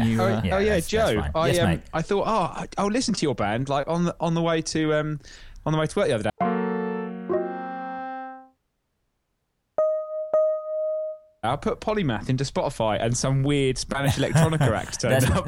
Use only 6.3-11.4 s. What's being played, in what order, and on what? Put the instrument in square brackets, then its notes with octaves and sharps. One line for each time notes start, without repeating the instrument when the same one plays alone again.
[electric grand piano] F#3 A#3 [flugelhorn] A4 [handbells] F5 C6
[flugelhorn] C4 [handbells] F4 F#4 D#5
[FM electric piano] D#5
D#5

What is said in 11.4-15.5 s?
I put Polymath into Spotify and some weird Spanish electronica act turned up.